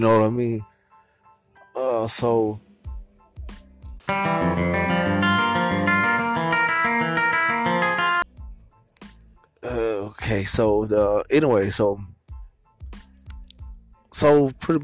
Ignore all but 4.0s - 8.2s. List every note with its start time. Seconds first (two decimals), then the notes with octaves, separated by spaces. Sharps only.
4.09 G3
4.25 E3
4.41 F2
4.57 F2
4.74 G3
4.90 F3
5.06 G2
5.22 F4
5.39 A#3
5.55 F3
5.71 G2
5.87 F4
6.04 A#3
6.19 A#3
6.36 E3
6.53 A#4
6.69 E4
6.85 A#3
7.01 E3
7.17 A#4
7.33 E4
7.50 A#3
7.66 F3
7.82 G#4
7.98 F4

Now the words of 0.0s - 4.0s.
know what I mean. Uh, so